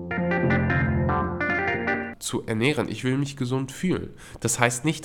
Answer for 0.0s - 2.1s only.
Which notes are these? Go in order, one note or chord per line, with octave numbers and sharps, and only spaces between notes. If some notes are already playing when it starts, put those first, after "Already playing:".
Already playing: F2
F4 A#4
F3
D4 G4
F1
D4 G4
D2 C4 F4
F3
D3 G3
F3
D4
F2 F4
G4
F4 A#4
A#3
D4 G4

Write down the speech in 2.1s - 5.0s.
zu ernähren. Ich will mich gesund fühlen. Das heißt nicht,